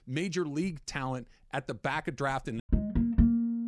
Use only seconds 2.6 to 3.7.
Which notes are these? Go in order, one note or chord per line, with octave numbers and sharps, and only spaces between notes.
G#3
A#3
A#3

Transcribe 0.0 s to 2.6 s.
major league talent at the back of draft and